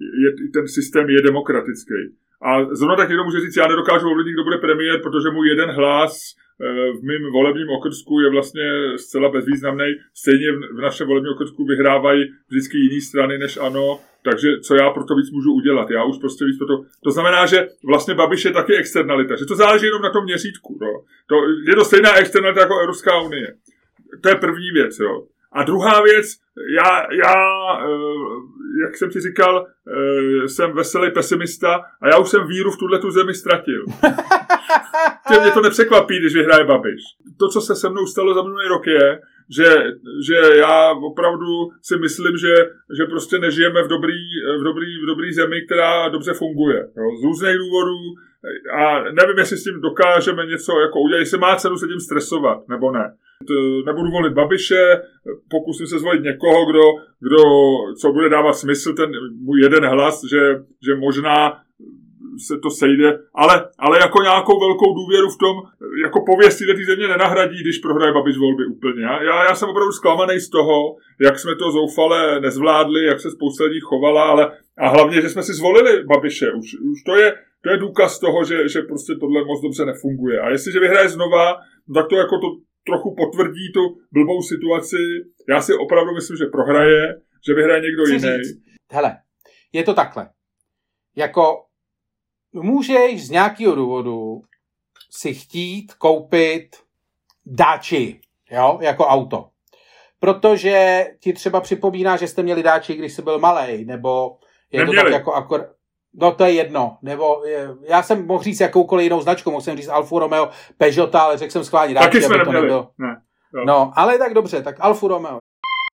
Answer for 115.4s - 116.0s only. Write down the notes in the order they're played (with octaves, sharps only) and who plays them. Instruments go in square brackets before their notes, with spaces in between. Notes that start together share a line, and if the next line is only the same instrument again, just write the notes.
[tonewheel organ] C6